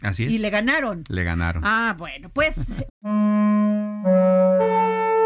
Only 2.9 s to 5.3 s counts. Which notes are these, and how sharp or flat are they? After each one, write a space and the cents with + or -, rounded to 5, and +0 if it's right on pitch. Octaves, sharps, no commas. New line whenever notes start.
G#3 +15
F#3 +5
A4 +20